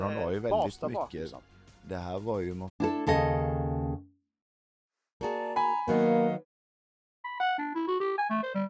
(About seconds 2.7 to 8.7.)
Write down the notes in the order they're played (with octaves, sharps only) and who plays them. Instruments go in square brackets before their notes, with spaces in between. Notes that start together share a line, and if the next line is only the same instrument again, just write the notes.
[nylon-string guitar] D4 E4 A4
D#2 C#3 A4 D#5
[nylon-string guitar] A#3 F#4 G#4 [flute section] D5 A5 A#5
[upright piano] G#5 B5 [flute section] A#5
[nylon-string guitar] D#3 F#3 B3 [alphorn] A#3 [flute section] D#5 F5 F#5
[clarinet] B5
F#5
D4
E4
F#4
G4
G#5
A3
C5
G3